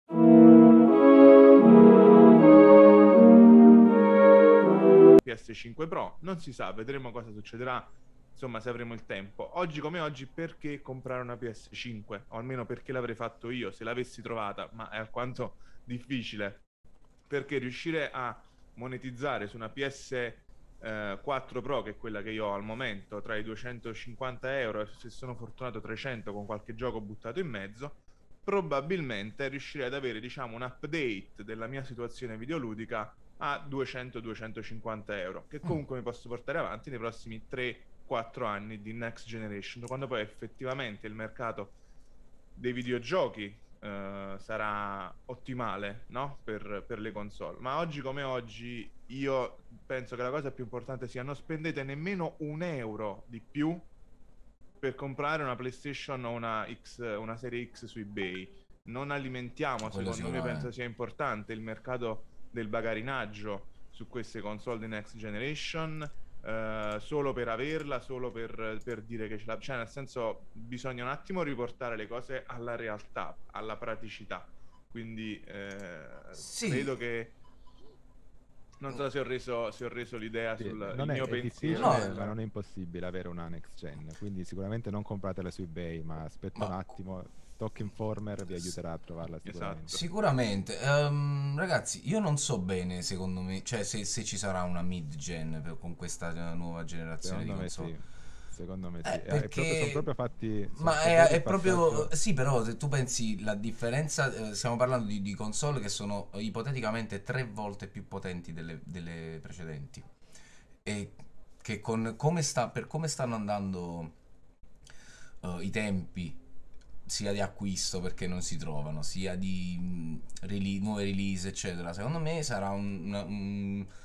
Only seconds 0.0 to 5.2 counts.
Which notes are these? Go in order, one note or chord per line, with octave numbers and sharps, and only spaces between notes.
E3 A#3 E4
C#4 E4 G#4 C#5
E3 G3 A#3 E4 G#4
G#3 D#4 G#4 C#5
G3 A#3 D#4
G#3 D#4 A#4 C#5
E3 G3 B3 E4 G4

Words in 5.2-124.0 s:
PS5 Pro, non si sa, vedremo cosa succederà, insomma se avremo il tempo. Oggi come oggi perché comprare una PS5? O almeno perché l'avrei fatto io, se l'avessi trovata, ma è alquanto difficile, perché riuscire a monetizzare su una PS eh, 4 Pro, che è quella che io ho al momento, tra i 250 euro e se sono fortunato 300 con qualche gioco buttato in mezzo, probabilmente riuscirei ad avere diciamo un update della mia situazione videoludica a 200-250 euro, che comunque mm. mi posso portare avanti nei prossimi 3-4 anni di next generation, quando poi effettivamente il mercato dei videogiochi uh, sarà ottimale no? per, per, le console. Ma oggi come oggi io penso che la cosa più importante sia non spendete nemmeno un euro di più per comprare una PlayStation o una, X, una serie X su eBay. Non alimentiamo, Quello secondo me penso sia importante il mercato del bagarinaggio su queste console di next generation uh, solo per averla, solo per, per, dire che ce l'ha. Cioè, nel senso, bisogna un attimo riportare le cose alla realtà, alla praticità. Quindi eh, sì. credo che non so se ho reso, se ho reso l'idea sì, sul non mio è, pensiero. È no, ma non è impossibile avere una next gen. Quindi sicuramente non compratela su eBay, ma aspetta ma... un attimo Stock Informer vi aiuterà a trovarla sicuramente. Esatto. Sicuramente. Um, ragazzi, io non so bene, secondo me, cioè se, se ci sarà una mid-gen con questa nuova generazione secondo di console. Sì. Secondo me sì, eh, perché... proprio, sono proprio fatti. Sono Ma è, è proprio. Sì, però se tu pensi la differenza, eh, stiamo parlando di, di, console che sono ipoteticamente tre volte più potenti delle, delle precedenti. E che con come sta, per come stanno andando uh, i tempi sia di acquisto perché non si trovano, sia di mm, rele- nuove release, eccetera. Secondo me sarà un, un,